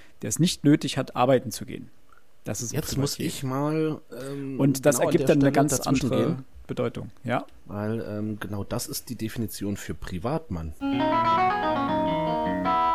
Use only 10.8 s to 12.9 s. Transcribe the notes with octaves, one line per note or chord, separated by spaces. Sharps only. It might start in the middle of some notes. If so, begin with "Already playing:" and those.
Already playing: C#4
B2
D#4
A#2 E4
E4
F#3
F#4
B3 G#4
D#4
A#2
C#4
F#2 D#4
E3
A#3
F#2
B3 E4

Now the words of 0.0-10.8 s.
der es nicht nötig hat, arbeiten zu gehen. Das ist Jetzt muss ich mal. Ähm, Und das genau ergibt dann eine ganz andere gehen. Bedeutung, ja. Weil ähm, genau das ist die Definition für Privatmann.